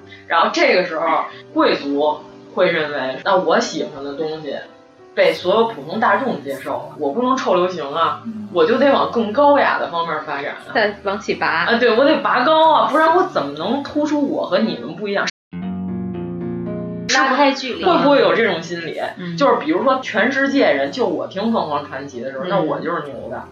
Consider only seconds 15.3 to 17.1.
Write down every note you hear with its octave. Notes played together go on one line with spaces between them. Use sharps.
F2
F#2 A#3
A#2
F2 F3
A#2
G#3